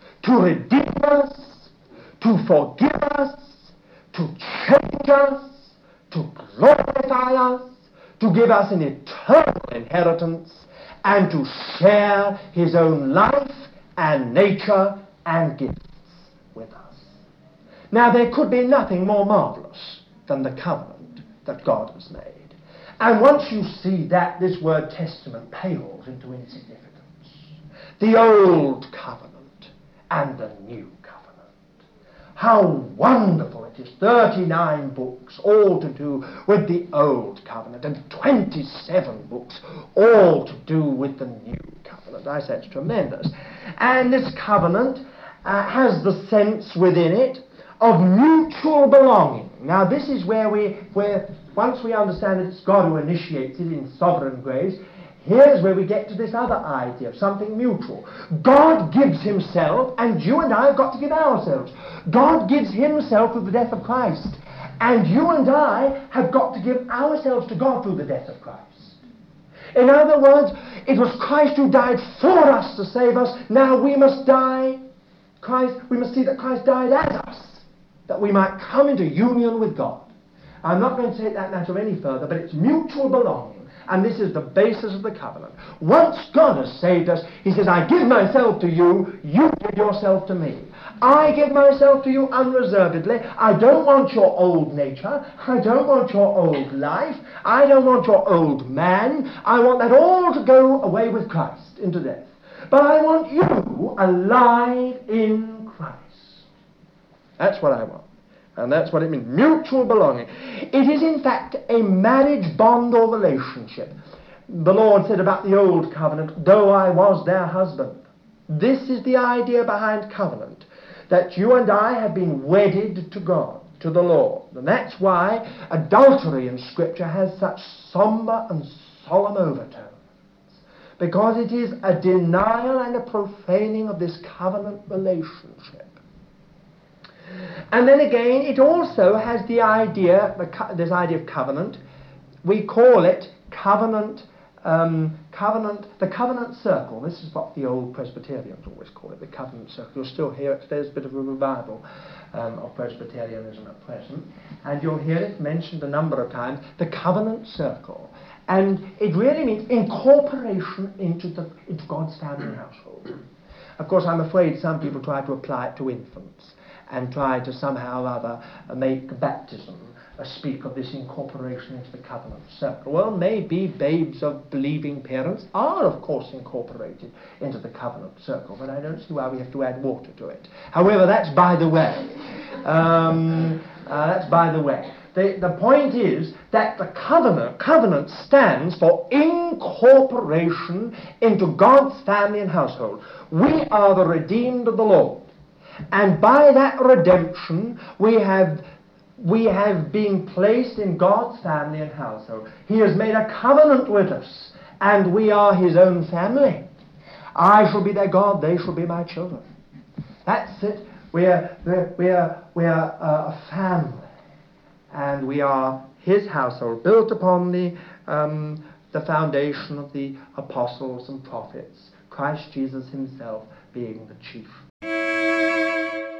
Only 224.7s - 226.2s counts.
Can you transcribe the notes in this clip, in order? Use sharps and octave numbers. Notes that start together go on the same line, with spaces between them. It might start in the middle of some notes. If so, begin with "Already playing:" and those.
E4 C#5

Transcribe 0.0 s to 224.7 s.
to redeem us, to forgive us, to change us, to glorify us, to give us an eternal inheritance, and to share his own life and nature and gifts with us. Now, there could be nothing more marvelous than the covenant that God has made. And once you see that, this word testament pales into insignificance. The old covenant and the new. How wonderful it is. 39 books, all to do with the Old Covenant, and 27 books, all to do with the New Covenant. I say it's tremendous. And this covenant uh, has the sense within it of mutual belonging. Now, this is where we, where once we understand that it's God who initiates it in sovereign grace, Here's where we get to this other idea of something mutual. God gives himself, and you and I have got to give ourselves. God gives himself through the death of Christ. And you and I have got to give ourselves to God through the death of Christ. In other words, it was Christ who died for us to save us. Now we must die. Christ, we must see that Christ died as us, that we might come into union with God. I'm not going to take that matter any further, but it's mutual belonging. And this is the basis of the covenant. Once God has saved us, He says, I give myself to you, you give yourself to me. I give myself to you unreservedly. I don't want your old nature. I don't want your old life. I don't want your old man. I want that all to go away with Christ into death. But I want you alive in Christ. That's what I want. And that's what it means mutual belonging. It is, in fact, a marriage bond or relationship. The Lord said about the old covenant, though I was their husband. This is the idea behind covenant that you and I have been wedded to God. to the Lord. And that's why adultery in Scripture has such somber and solemn overtones. Because it is a denial and a profaning of this covenant relationship. And then again, it also has the idea, this idea of covenant, we call it covenant um, covenant, the covenant circle. This is what the old Presbyterians always call it, the covenant circle. You'll still hear it. There's a bit of a revival um, of Presbyterianism at present, and you'll hear it mentioned a number of times. The covenant circle, and it really means incorporation into the into God's family household. Of course, I'm afraid some people try to apply it to infants and try to somehow or other make baptism speak of this incorporation into the covenant circle. Well, maybe babes of believing parents are, of course, incorporated into the covenant circle, but I don't see why we have to add water to it. However, that's by the way. Um, uh, that's by the way. The, the point is that the covenant, covenant stands for incorporation into God's family and household. We are the redeemed of the Lord. And by that redemption, we have we have been placed in God's family and household. He has made a covenant with us, and we are His own family. I shall be their God, they shall be my children. That's it. We're, we're, we're, we're a family, and we are His household, built upon the, um, the foundation of the apostles and prophets, Christ Jesus Himself being the chief